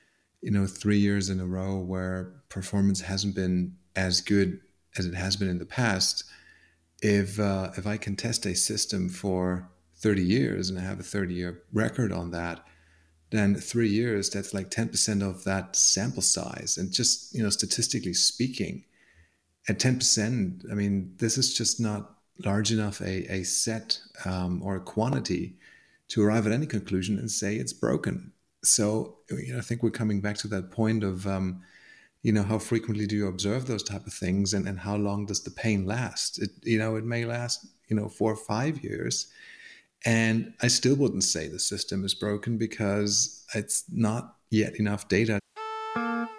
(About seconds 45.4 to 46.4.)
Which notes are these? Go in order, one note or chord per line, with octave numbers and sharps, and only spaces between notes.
A4
A#3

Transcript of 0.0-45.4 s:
you know, three years in a row where performance hasn't been as good as it has been in the past, if uh, if I can test a system for 30 years and I have a 30 year record on that, then three years that's like 10% of that sample size. And just you know, statistically speaking, at 10%, I mean, this is just not large enough a, a set um, or a quantity to arrive at any conclusion and say it's broken. So you know, I think we're coming back to that point of um, you know how frequently do you observe those type of things and, and how long does the pain last it you know it may last you know four or five years and i still wouldn't say the system is broken because it's not yet enough data